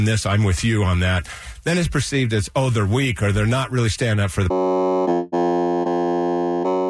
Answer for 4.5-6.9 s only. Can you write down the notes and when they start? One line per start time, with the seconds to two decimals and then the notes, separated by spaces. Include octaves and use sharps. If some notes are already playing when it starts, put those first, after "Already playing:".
Already playing: F#2
5.07 F2
5.32 F2
5.85 F2
6.64 F#2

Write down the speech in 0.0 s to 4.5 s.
this, I'm with you on that." Then it's perceived as, "Oh, they're weak," or "They're not really standing up for the